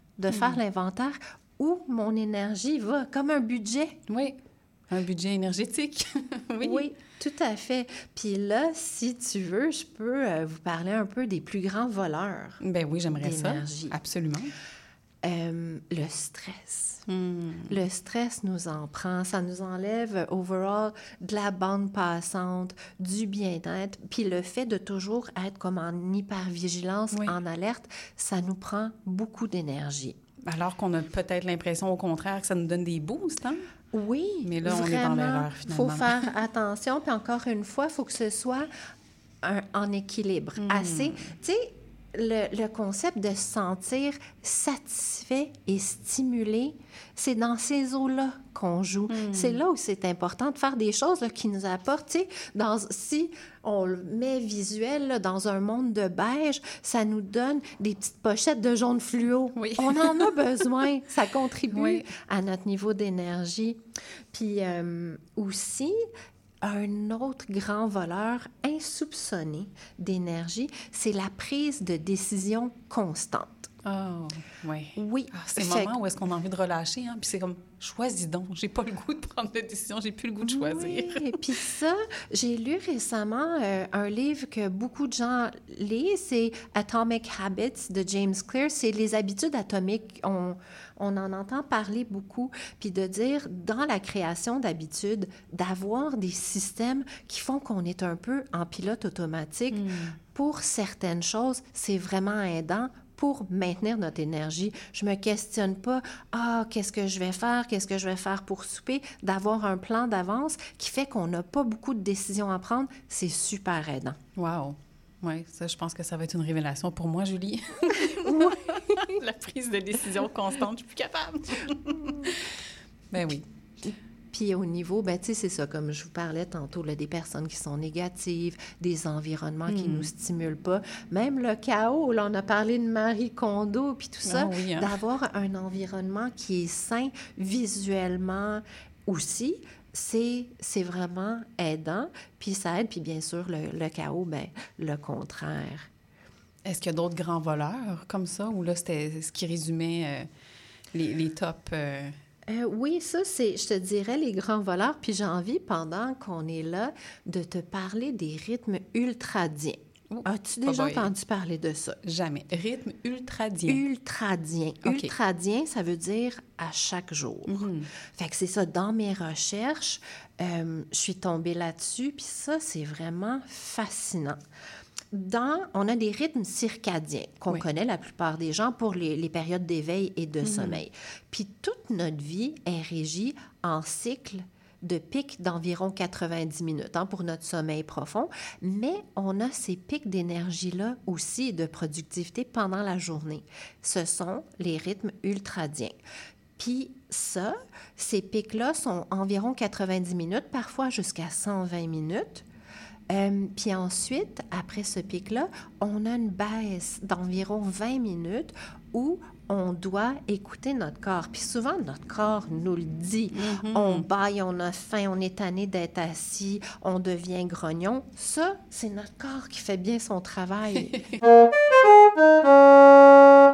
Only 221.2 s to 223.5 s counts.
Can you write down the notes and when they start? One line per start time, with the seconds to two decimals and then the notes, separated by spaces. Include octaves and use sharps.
221.22 A#3
221.52 D5
221.71 C5
221.84 G#4
222.16 D#4
222.43 C#4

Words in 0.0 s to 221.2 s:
de faire l'inventaire où mon énergie va, comme un budget. Oui, un budget énergétique. oui. Oui, tout à fait. Puis là, si tu veux, je peux euh, vous parler un peu des plus grands voleurs. Ben oui, j'aimerais ça. Absolument. Euh, le stress. Hmm. Le stress nous en prend, ça nous enlève overall de la bande passante, du bien-être, puis le fait de toujours être comme en hypervigilance, Oui. en alerte, ça nous prend beaucoup d'énergie. Alors qu'on a peut-être l'impression au contraire que ça nous donne des boosts, hein? Oui, Mais là, on est dans l'erreur, faut finalement. faire attention, puis encore une fois, il faut que ce soit un- en équilibre. Hmm. Assez, tu sais, le, le concept de se sentir satisfait et stimulé, c'est dans ces eaux-là qu'on joue. Hmm. C'est là où c'est important de faire des choses là, qui nous apportent. Dans, si on le met visuel là, dans un monde de beige, ça nous donne des petites pochettes de jaune fluo. Oui. On en a besoin. Ça contribue Oui. à notre niveau d'énergie. Puis euh, aussi, un autre grand voleur insoupçonné d'énergie, c'est la prise de décision constante. Oh, oui. Oui. Ah, c'est le moment où est-ce qu'on a envie de relâcher, hein? Puis c'est comme, choisis donc. J'ai pas le goût de prendre de décision, j'ai plus le goût de choisir. Oui, et puis ça, j'ai lu récemment euh, un livre que beaucoup de gens lisent, c'est Atomic Habits de James Clear. C'est les habitudes atomiques. On, on en entend parler beaucoup. Puis de dire, dans la création d'habitudes, d'avoir des systèmes qui font qu'on est un peu en pilote automatique. Pour certaines choses, c'est vraiment aidant. Pour maintenir notre énergie. Je me questionne pas, ah, qu'est-ce que je vais faire, qu'est-ce que je vais faire pour souper, d'avoir un plan d'avance qui fait qu'on n'a pas beaucoup de décisions à prendre, c'est super aidant. Wow. Oui, ça, je pense que ça va être une révélation pour moi, Julie. La prise de décision constante, je suis plus capable. ben oui. Puis au niveau, ben, tu sais, c'est ça, comme je vous parlais tantôt, là, des personnes qui sont négatives, des environnements qui Hmm. nous stimulent pas, même le chaos, là, on a parlé de Marie Kondo, puis tout ça, Ah oui, hein. d'avoir un environnement qui est sain visuellement aussi, c'est, c'est vraiment aidant, puis ça aide, puis bien sûr, le, le chaos, ben, le contraire. Est-ce qu'il y a d'autres grands voleurs comme ça, ou là, c'était ce qui résumait euh, les, les tops... euh, Euh, oui, ça, c'est, je te dirais, les grands voleurs. Puis j'ai envie, pendant qu'on est là, de te parler des rythmes ultradiens. Oh, As-tu déjà entendu parler de ça? Jamais. Rythme ultradien. Ultradien. OK. Ultradien, ça veut dire à chaque jour. Mhm. Fait que c'est ça, dans mes recherches, euh, je suis tombée là-dessus, puis ça, c'est vraiment fascinant. Dans, on a des rythmes circadiens qu'on Oui. connaît la plupart des gens pour les, les périodes d'éveil et de sommeil. Puis toute notre vie est régie en cycles de pics d'environ 90 minutes hein, pour notre sommeil profond, mais on a ces pics d'énergie-là aussi de productivité pendant la journée. Ce sont les rythmes ultradiens. Puis ça, ces pics-là sont environ 90 minutes, parfois jusqu'à 120 minutes. Euh, puis ensuite, après ce pic-là, on a une baisse d'environ 20 minutes où on doit écouter notre corps. Puis souvent, notre corps nous le dit. On baille, on a faim, on est tanné d'être assis, on devient grognon. Ça, c'est notre corps qui fait bien son travail.